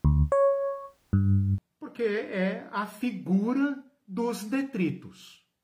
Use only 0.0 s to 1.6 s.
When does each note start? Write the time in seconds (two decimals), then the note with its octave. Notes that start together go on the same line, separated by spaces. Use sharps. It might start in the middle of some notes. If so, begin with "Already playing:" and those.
0.05 D2
0.32 C#5
1.13 G2